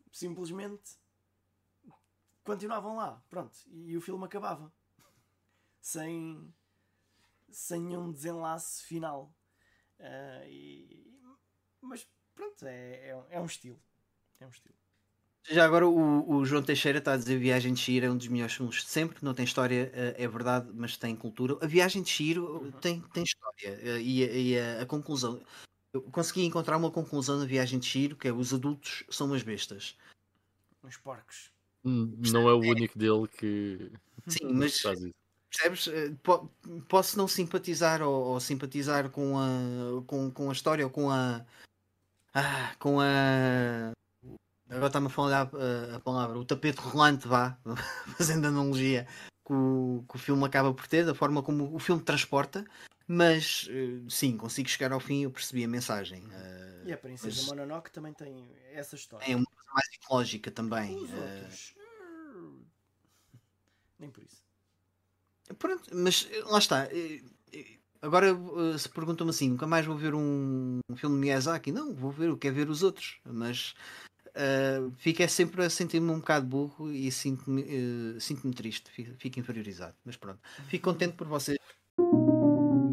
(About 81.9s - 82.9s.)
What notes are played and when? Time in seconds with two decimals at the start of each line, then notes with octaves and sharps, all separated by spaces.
81.98 F4
82.12 B2 D#4
82.27 D#4
82.42 D#3 D4
82.56 D4
82.71 C3 C#4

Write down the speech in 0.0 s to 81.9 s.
Simplesmente continuavam lá. Pronto. E o filme acabava. sem. sem nenhum desenlace final. Uh, e, mas pronto, é, é, é um estilo. É um estilo. Já agora o, o, João Teixeira está a dizer Viagem de Shiro é um dos melhores filmes de sempre, não tem história, eh, é verdade, mas tem cultura. A Viagem de Shiro uhum. tem, tem história eh, e, e a, a, conclusão. Eu consegui encontrar uma conclusão na Viagem de Shiro que é os adultos são umas bestas. Uns porcos. Hum, não é o único dele que. Sim, mas. Percebes? Eh, posso não simpatizar ou, ou, simpatizar com a, com, com a história ou com a. Ah, com a agora está-me a falar a, a, palavra, o tapete rolante, vá, fazendo analogia que o, que o filme acaba por ter, da forma como o filme transporta, mas uh, sim, consigo chegar ao fim e eu percebi a mensagem. Uh, e a Princesa mas... Mononoke também tem essa história. É uma coisa mais ecológica também. Os uh... outros. Nem por isso. Pronto, mas lá está. Agora se perguntam-me assim, nunca mais vou ver um filme de Miyazaki? Não, vou ver, eu quero ver os outros, mas uh, fico sempre a sentir-me um bocado burro e sinto-me uh, sinto triste, fico, fico, inferiorizado. Mas pronto, fico contente por vocês